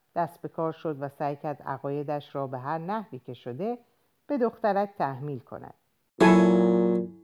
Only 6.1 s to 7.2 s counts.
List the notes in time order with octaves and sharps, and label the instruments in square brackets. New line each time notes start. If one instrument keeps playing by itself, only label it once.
[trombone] A#2 [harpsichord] F#3 [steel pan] E4 A4 G#5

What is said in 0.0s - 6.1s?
دست به کار شد و سعی کرد عقایدش را به هر نحوی که شده به دخترک تحمیل کند.